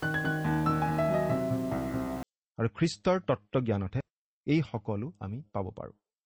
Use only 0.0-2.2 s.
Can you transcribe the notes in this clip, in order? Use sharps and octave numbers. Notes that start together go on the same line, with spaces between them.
D#3 F#6
G#6
D#3 F#6
D#2
D#3 E6
G#5
D#2
E5
F#3
D#5
C3 E5
C3
C2
C3